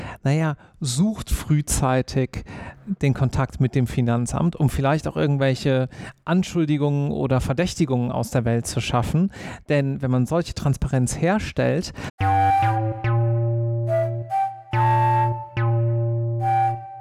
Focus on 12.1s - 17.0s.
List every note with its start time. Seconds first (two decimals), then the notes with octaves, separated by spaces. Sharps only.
12.20 G2 G5
12.62 A2
13.04 A#2
13.88 E5
14.31 G5
14.73 A#2 A5
15.57 A#2
16.41 G5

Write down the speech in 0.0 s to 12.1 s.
naja, sucht frühzeitig den Kontakt mit dem Finanzamt, um vielleicht auch irgendwelche Anschuldigungen oder Verdächtigungen aus der Welt zu schaffen. Denn wenn man solche Transparenz herstellt,